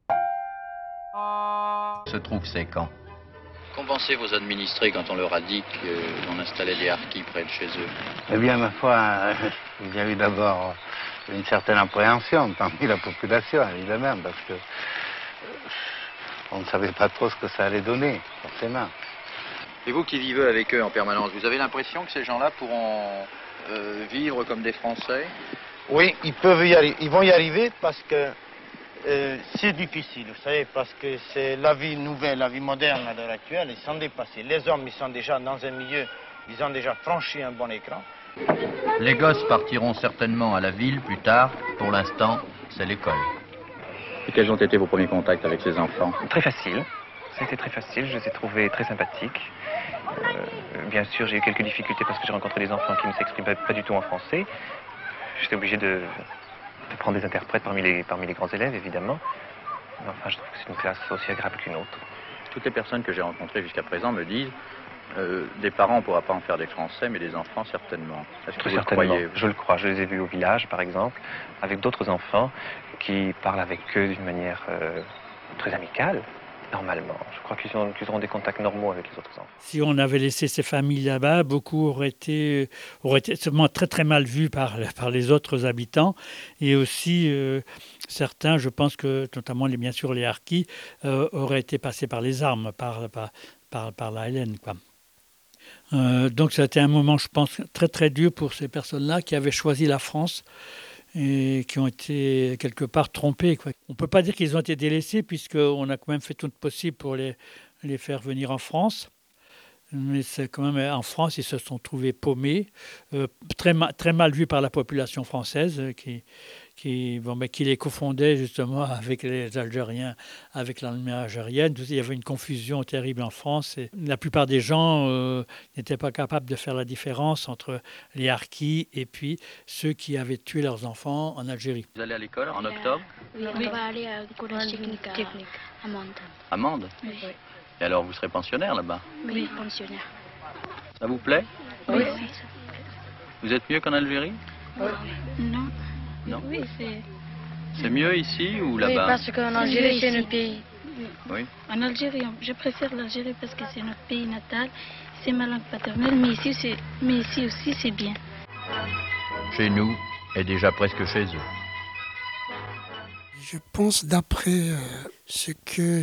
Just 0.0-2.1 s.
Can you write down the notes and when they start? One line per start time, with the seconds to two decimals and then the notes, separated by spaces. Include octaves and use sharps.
0.10 F5 G5
1.15 G#3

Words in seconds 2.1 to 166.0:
se trouvent ces camps. Pensé vos administrés quand on leur a dit qu'on installait des harkis près de chez eux? Eh bien, ma foi, il y a eu d'abord une certaine appréhension parmi la population, évidemment, parce que euh, on ne savait pas trop ce que ça allait donner, forcément. Et vous qui vivez avec eux en permanence, vous avez l'impression que ces gens-là pourront euh, vivre comme des Français? Oui, ils peuvent y arriver. Ils vont y arriver parce que euh, c'est difficile, vous savez, parce que c'est la vie nouvelle, la vie moderne à l'heure actuelle, ils sont dépassés. Les hommes, ils sont déjà dans un milieu, ils ont déjà franchi un bon écran. Les gosses partiront certainement à la ville plus tard. Pour l'instant, c'est l'école. Et quels ont été vos premiers contacts avec ces enfants? Très facile. C'était très facile, je les ai trouvés très sympathiques. Euh, bien sûr, j'ai eu quelques difficultés parce que j'ai rencontré des enfants qui ne s'exprimaient pas du tout en français. J'étais obligé de, prendre des interprètes parmi les, parmi les grands élèves, évidemment. Mais enfin, je trouve que c'est une classe aussi agréable qu'une autre. Toutes les personnes que j'ai rencontrées jusqu'à présent me disent euh, des parents, on ne pourra pas en faire des Français, mais des enfants, certainement. Est-ce que vous certainement. Le Je le crois. Je les ai vus au village, par exemple, avec d'autres enfants qui parlent avec eux d'une manière euh, très amicale. Normalement. Je crois qu'ils auront des contacts normaux avec les autres enfants. Si on avait laissé ces familles là-bas, beaucoup auraient été, auraient été seulement très très mal vus par, par les autres habitants. Et aussi, euh, certains, je pense que, notamment les, bien sûr les Harkis, auraient été passés par les armes, par, par, par, par la Hélène. Quoi. Euh, donc ça a été un moment, je pense, très très dur pour ces personnes-là qui avaient choisi la France et qui ont été quelque part trompées. On ne peut pas dire qu'ils ont été délaissés puisqu'on a quand même fait tout le possible pour les, les faire venir en France. Mais c'est quand même en France, ils se sont trouvés paumés, euh, très, très mal vus par la population française qui, qui, bon, mais qui les confondait justement avec les Algériens, avec l'armée algérienne. Il y avait une confusion terrible en France et la plupart des gens euh, n'étaient pas capables de faire la différence entre les harkis et puis ceux qui avaient tué leurs enfants en Algérie. Vous allez à l'école en octobre Oui, on va aller à collège technique à Amande. Amande Oui, Et alors vous serez pensionnaire là-bas oui, pensionnaire. Ça vous plaît Oui, Vous êtes mieux qu'en Algérie Non. Non Oui, c'est. C'est mieux ici ou Oui, là-bas parce qu'en Algérie, c'est notre pays. Oui. En Algérie, je préfère l'Algérie parce que c'est notre pays natal, c'est ma langue paternelle, mais ici, c'est, mais ici aussi, c'est bien. Chez nous et déjà presque chez eux. Je pense d'après euh, ce que